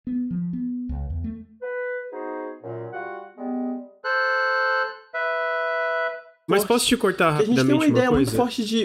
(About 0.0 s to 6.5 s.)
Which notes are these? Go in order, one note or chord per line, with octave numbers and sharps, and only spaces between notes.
B3
F3
B3
C#2
E2
A3
B4
B3 D#4 F#4 G#4 C5
F#2 A#2
G3 F4 F#4 F#5
G3 G#3 B3
A4 C5 F#6
B4 E5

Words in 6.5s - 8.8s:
Mas posso te cortar Porque a gente rapidamente tem uma ideia muito forte de.